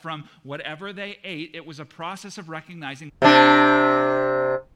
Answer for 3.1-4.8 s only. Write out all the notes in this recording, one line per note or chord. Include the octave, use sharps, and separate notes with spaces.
C3 D4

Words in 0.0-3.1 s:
from whatever they ate, it was a process of recognizing